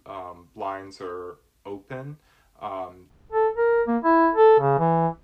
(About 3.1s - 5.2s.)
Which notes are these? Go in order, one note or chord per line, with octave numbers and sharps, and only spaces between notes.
A4
A#4
A#3
E4
A4
C#3
E3